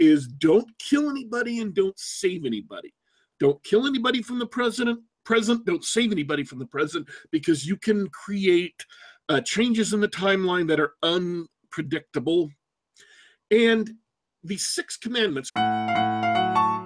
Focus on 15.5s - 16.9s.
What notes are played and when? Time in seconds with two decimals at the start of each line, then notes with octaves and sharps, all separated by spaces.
15.56 A2 F#5
15.88 F5
15.95 A2 F#5
16.23 F5
16.35 F#3 F#5
16.55 A5 C#6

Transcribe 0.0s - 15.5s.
is don't kill anybody and don't save anybody. Don't kill anybody from the president, present, don't save anybody from the present because you can create uh, changes in the timeline that are un predictable. And these six commandments